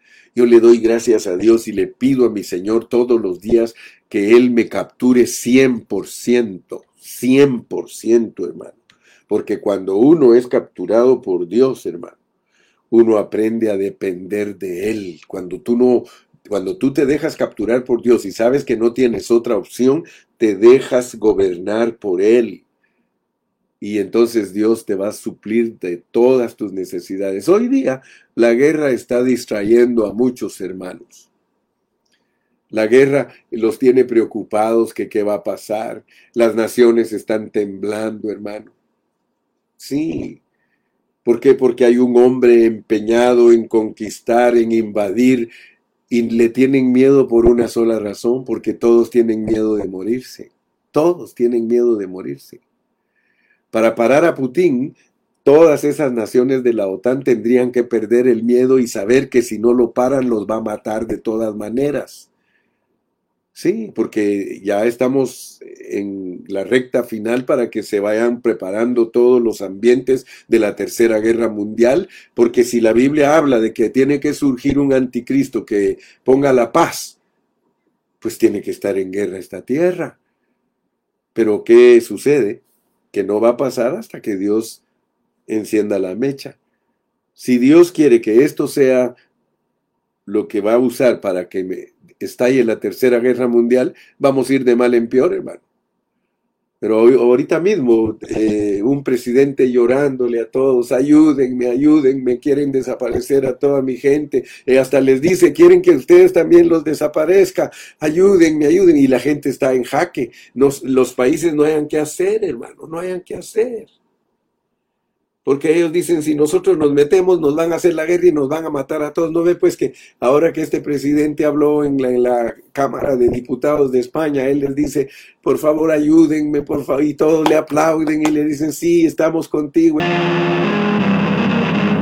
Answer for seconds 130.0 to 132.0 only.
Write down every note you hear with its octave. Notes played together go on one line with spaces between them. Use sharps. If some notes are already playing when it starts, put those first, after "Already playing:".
Already playing: F2 E3 F4
G#3
G2 E3 G3
G#3
A#3
A#3
G3
G#3